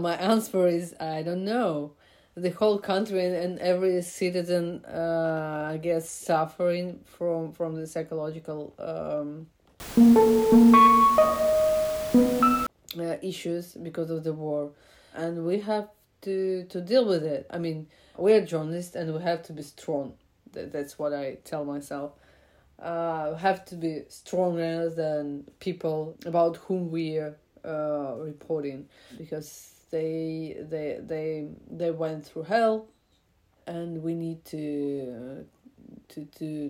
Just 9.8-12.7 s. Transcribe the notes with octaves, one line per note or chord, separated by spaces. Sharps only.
A#3
A4
A#3
C#6
D#5
B3
E6